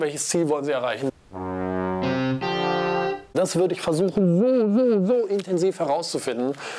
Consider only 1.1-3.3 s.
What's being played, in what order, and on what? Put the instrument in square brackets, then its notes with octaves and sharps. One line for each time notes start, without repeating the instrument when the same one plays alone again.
[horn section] F#2
[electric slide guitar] C3 C4
[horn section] D3 F3 [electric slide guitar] G4